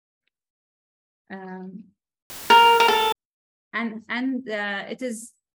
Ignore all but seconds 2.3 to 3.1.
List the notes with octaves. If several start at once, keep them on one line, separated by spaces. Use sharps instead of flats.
A#4
A#4
A4